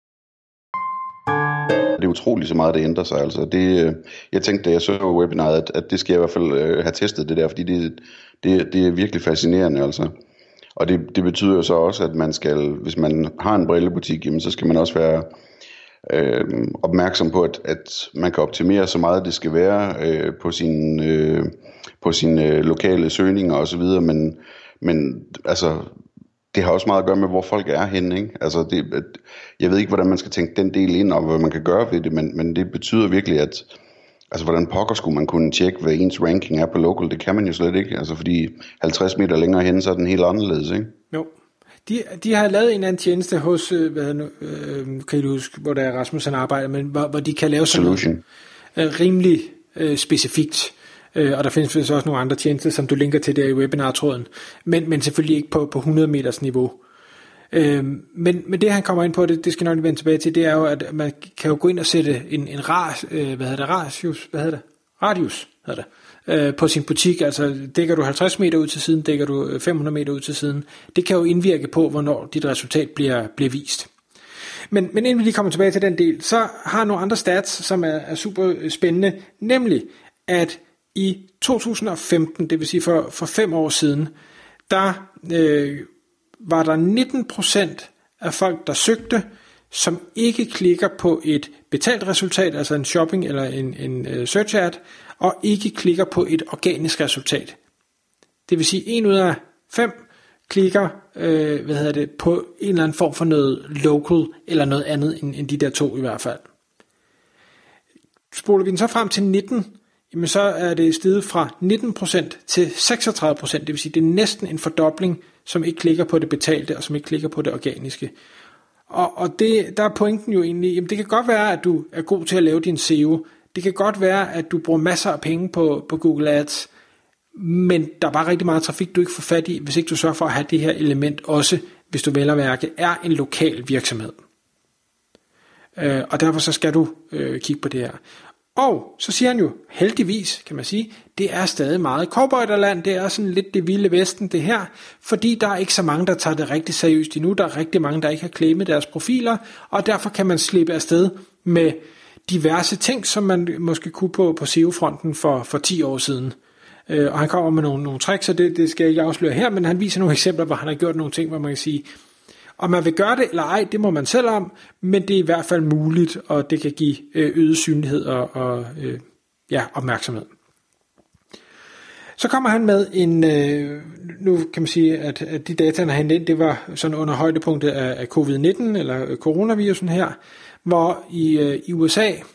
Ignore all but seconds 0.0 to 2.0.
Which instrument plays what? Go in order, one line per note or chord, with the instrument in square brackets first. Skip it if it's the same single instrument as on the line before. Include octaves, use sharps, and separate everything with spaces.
[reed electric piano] C6
[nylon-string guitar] D3 [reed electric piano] G#5 D6 G#6
[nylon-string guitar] D#4 C5 C#5